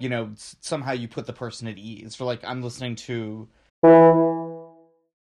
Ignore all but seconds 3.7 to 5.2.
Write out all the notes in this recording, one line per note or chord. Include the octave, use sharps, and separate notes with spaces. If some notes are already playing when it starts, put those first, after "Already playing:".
E3